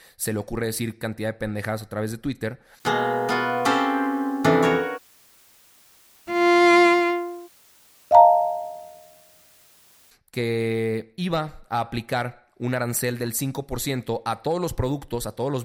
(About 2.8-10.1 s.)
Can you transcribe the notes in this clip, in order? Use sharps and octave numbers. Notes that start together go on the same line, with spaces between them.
B2 G#3 A#3
B3 F4 F#4
C4 C#4 G4 A4 B4 C5
F2 C3 E3 D4 B4
F#4 A#4 C#5
F4
D#5 F5 A5 A#5